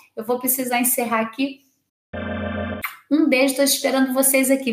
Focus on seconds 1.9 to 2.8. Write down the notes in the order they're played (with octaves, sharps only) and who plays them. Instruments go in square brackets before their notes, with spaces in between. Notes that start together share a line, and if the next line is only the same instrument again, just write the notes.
[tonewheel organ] F2 G#3 A#3 C5 D5